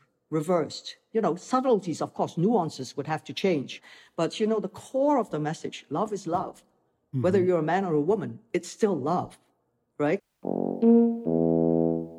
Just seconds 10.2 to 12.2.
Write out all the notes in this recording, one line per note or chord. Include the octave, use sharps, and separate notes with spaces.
F#1
A#3
E2